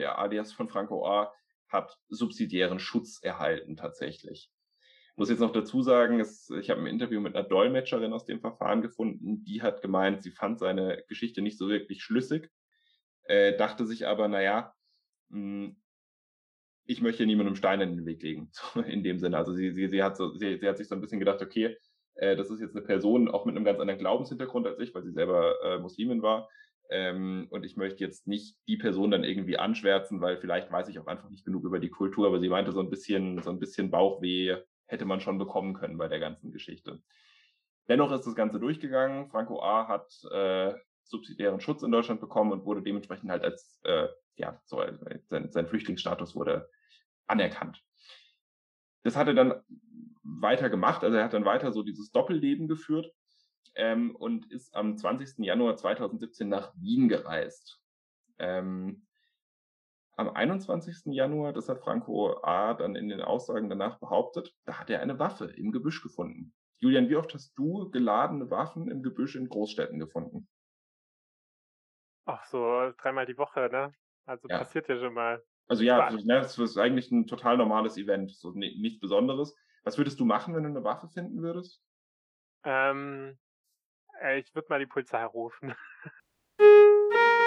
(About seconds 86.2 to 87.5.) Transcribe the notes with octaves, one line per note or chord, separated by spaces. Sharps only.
G#4
A#4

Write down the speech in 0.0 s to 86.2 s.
der alias von Franco A., hat subsidiären Schutz erhalten tatsächlich muss jetzt noch dazu sagen, es, ich habe ein Interview mit einer Dolmetscherin aus dem Verfahren gefunden, die hat gemeint, sie fand seine Geschichte nicht so wirklich schlüssig, äh, dachte sich aber, naja, mh, hm, ich möchte niemandem Stein in den Weg legen, so in dem Sinne. Also sie, sie, sie, hat so, sie, sie hat sich so ein bisschen gedacht, okay, äh, das ist jetzt eine Person auch mit einem ganz anderen Glaubenshintergrund als ich, weil sie selber äh, Muslimin war. Ähm, und ich möchte jetzt nicht die Person dann irgendwie anschwärzen, weil vielleicht weiß ich auch einfach nicht genug über die Kultur, aber sie meinte so ein bisschen, so ein bisschen Bauchweh hätte man schon bekommen können bei der ganzen Geschichte. Dennoch ist das Ganze durchgegangen. Franco A. hat äh, subsidiären Schutz in Deutschland bekommen und wurde dementsprechend halt als, äh, ja, so, sein, sein Flüchtlingsstatus wurde anerkannt. Das hat er dann weiter gemacht, also er hat dann weiter so dieses Doppelleben geführt ähm, und ist am 20. Januar 2017 nach Wien gereist. Ähm, am 21. Januar, das hat Franco A. dann in den Aussagen danach behauptet, da hat er eine Waffe im Gebüsch gefunden. Julian, wie oft hast du geladene Waffen im Gebüsch in Großstädten gefunden? Ach so, dreimal die Woche, ne? Also ja. passiert ja schon mal. Also ja, ne, das ist eigentlich ein total normales Event, so nichts Besonderes. Was würdest du machen, wenn du eine Waffe finden würdest? Ähm, äh, ich würde mal die Polizei rufen.